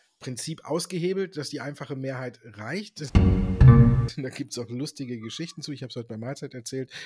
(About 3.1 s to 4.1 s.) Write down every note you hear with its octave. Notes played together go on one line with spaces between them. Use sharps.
F#2
C3
A#2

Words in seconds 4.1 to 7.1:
da gibt's auch lustige Geschichten zu. Ich habe es heute bei Mahlzeit erzählt.